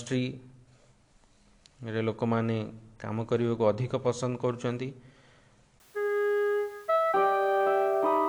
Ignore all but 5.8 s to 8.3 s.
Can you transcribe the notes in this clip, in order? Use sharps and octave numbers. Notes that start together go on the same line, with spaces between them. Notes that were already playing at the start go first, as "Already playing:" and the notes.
G#4
E5
G4 D5 D#5 G5
E5
D#4 B5 D#6